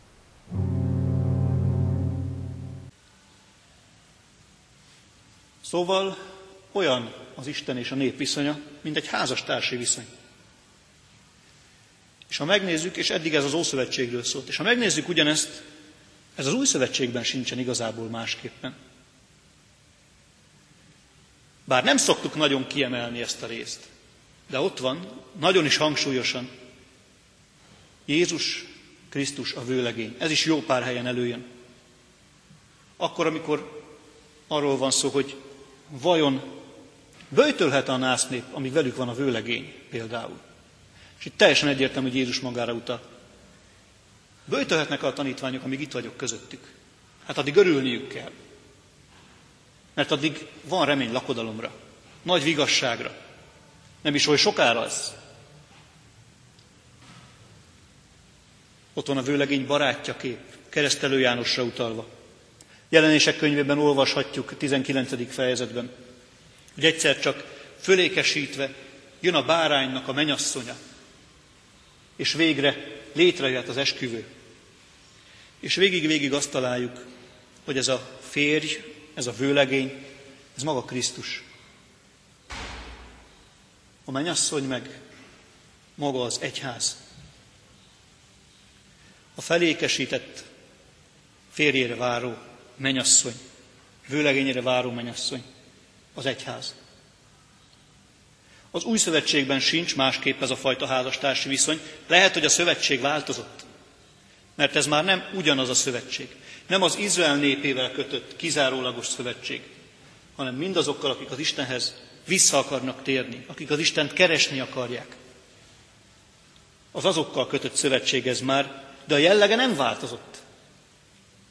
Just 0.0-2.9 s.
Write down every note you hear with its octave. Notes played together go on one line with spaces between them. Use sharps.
F#1 F#2 C3